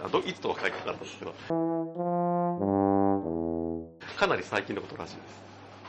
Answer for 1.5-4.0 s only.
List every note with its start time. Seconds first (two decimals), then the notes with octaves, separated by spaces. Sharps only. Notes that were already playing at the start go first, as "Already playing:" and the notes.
Already playing: E3
1.96 F3
2.59 G2
3.23 E2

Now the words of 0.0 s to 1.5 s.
あどいつとは書いてなかったんですけど